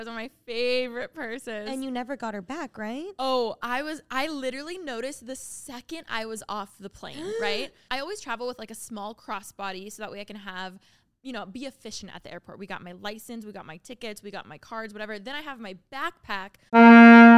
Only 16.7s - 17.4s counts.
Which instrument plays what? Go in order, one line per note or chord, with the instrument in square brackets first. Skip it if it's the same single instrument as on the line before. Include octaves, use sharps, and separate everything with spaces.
[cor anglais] A#3